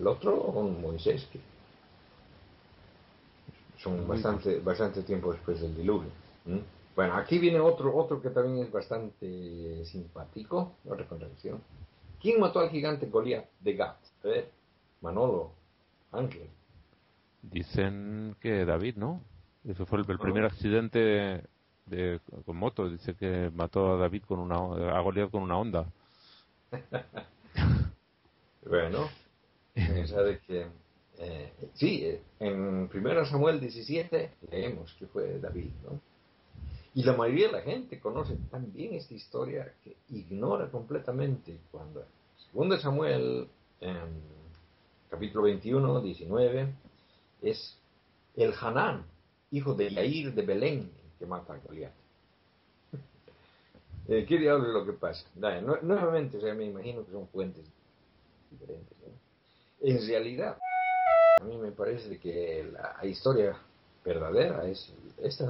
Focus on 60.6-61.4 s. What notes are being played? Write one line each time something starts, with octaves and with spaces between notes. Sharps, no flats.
F#5
E5